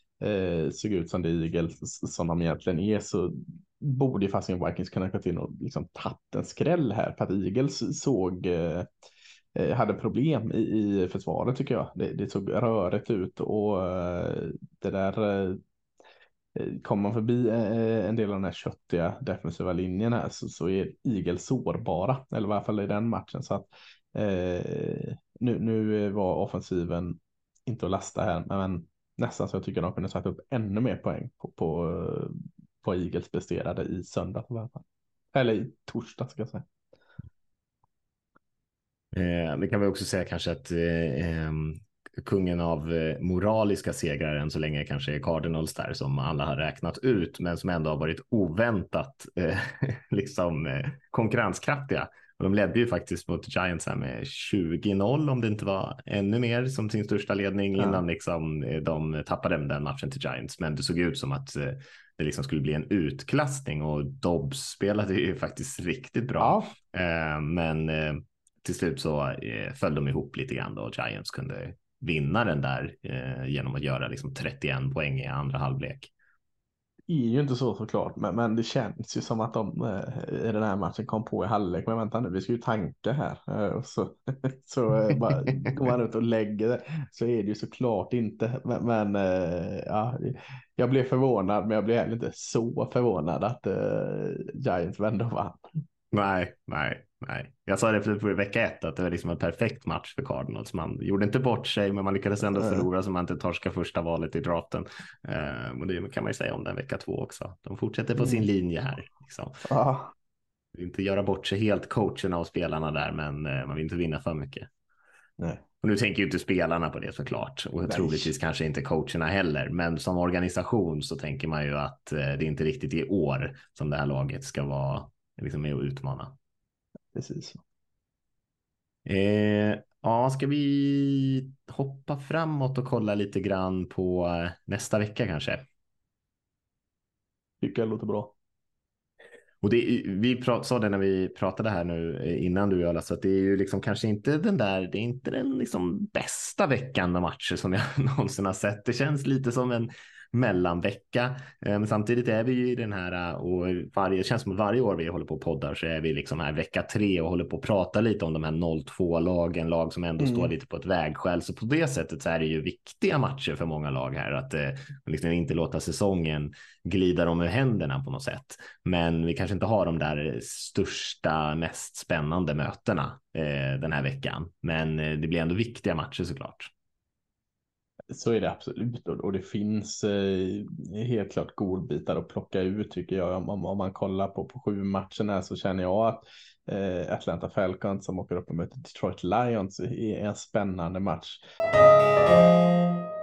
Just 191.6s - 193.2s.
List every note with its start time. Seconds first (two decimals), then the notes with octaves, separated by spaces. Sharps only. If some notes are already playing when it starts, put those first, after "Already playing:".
Already playing: E5
191.73 C#3 D#5
192.00 G#3
192.17 D5
192.26 F3 D#5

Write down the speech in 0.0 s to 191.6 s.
eh såg ut som det Eagles som de egentligen är, så borde ju fasiken Vikings kunna gått in och liksom tagit en skräll här. För att Eagles såg eh, eh, hade problem i, i försvaret tycker jag. Det, det såg rörigt ut och eh, det där eh, eh Kommer man förbi en del av den här köttiga defensiva linjen här så, så är Eagles sårbara, eller i alla fall i den matchen. Så att, eh, nu, nu eh, var offensiven inte att lasta här, men nästan så jag tycker de kunde satt upp ännu mer poäng på, på, eh, på Eagles presterade i söndag. Eller i torsdag ska jag säga. Eh, det kan vi också säga kanske att eh, ehm, kungen av eh, moraliska segrar än så länge kanske är Cardinals där som alla har räknat ut men som ändå har varit oväntat eh, liksom eh, konkurrenskraftiga. Och de ledde ju faktiskt mot Giants här med 20-0 om det inte var ännu mer som sin största ledning ja. innan liksom, eh, de tappade den matchen till Giants. Men det såg ut som att det liksom skulle bli en utklassning och Dobbs spelade ju faktiskt riktigt bra. Ja. men till slut så eh, föll de ihop lite grann då och Giants kunde vinna den där eh, genom att göra liksom 31 poäng i andra halvlek. Det är ju inte så såklart, men, men det känns ju som att de eh, i den här matchen kom på i halvlek. Men vänta nu, vi ska ju tanka här. Eh, så så eh, bara, går man ut och lägger det så är det ju såklart inte. Men, men eh, ja, jag blev förvånad, men jag blev heller inte så förvånad att eh, Giants vände och vann. Nej, nej. Nej, jag sa det för vecka ett att det var liksom en perfekt match för Cardinals. Man gjorde inte bort sig, men man lyckades ändå förlora så man inte torskar första valet i draften. Eh, och det kan man ju säga om den vecka två också. De fortsätter på sin mm. linje här. Liksom. Ah. Vill inte göra bort sig helt coacherna och spelarna där, men eh, man vill inte vinna för mycket. Nej. Och nu tänker ju inte spelarna på det såklart och Nej. troligtvis kanske inte coacherna heller. Men som organisation så tänker man ju att eh, det inte riktigt i år som det här laget ska vara liksom med och utmana. Precis. Eh, ja, ska vi hoppa framåt och kolla lite grann på eh, nästa vecka kanske? Tycker jag låter bra. Och det, vi sa det när vi pratade här nu eh, innan du och jag, så att det är ju liksom kanske inte den där, det är inte den liksom bästa veckan med matcher som jag någonsin har sett. Det känns lite som en mellanvecka. Eh, men samtidigt är vi ju i den här eh, och varje, det känns som varje år vi håller på och poddar så är vi liksom här vecka tre och håller på att prata lite om de här 0-2 lagen, lag som ändå mm. står lite på ett vägskäl. Så på det sättet så är det ju viktiga matcher för många lag här att eh, liksom inte låta säsongen glida dem ur händerna på något sätt. Men vi kanske inte har de där största, mest spännande mötena eh, den här veckan. Men eh, det blir ändå viktiga matcher såklart. Så är det absolut och det finns eh, helt klart godbitar att plocka ut tycker jag. Om, om man kollar på, på sju matcherna så känner jag att eh, Atlanta Falcons som åker upp och möter Detroit Lions är en spännande match.